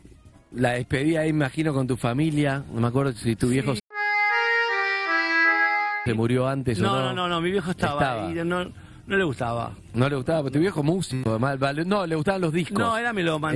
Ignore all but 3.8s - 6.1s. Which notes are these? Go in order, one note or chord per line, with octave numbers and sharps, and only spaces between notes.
G#4
A#4
G4
E4
G#4